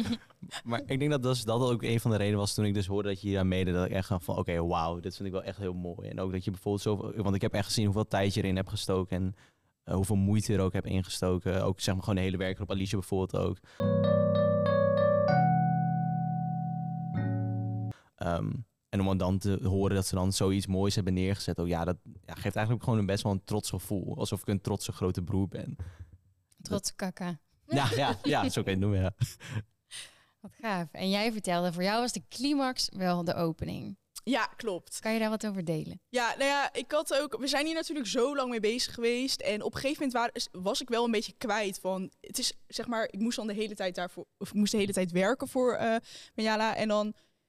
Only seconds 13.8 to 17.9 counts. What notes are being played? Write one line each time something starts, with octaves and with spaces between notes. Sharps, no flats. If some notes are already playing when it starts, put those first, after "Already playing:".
Already playing: G#2 E3 G3 A#3 B4 C#5
D5
D5
C#5
D5
C3 E3 G#3 C#4 F#5
A2 F#3 A3 C#4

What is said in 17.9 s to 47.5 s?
Ehm, en om dan te horen dat ze dan zoiets moois hebben neergezet. Ook, ja, dat ja, geeft eigenlijk gewoon een best wel een trots gevoel. Alsof ik een trotse grote broer ben. Trots kaka. Ja, ja, ja zo kan je het noemen, ja. Wat gaaf. En jij vertelde, voor jou was de climax wel de opening. Ja, klopt. Kan je daar wat over delen? Ja, nou ja, ik had ook. We zijn hier natuurlijk zo lang mee bezig geweest. En op een gegeven moment waar, was ik wel een beetje kwijt van. Het is zeg maar, ik moest dan de hele tijd daarvoor. Of ik moest de hele tijd werken voor eh Manjala. En dan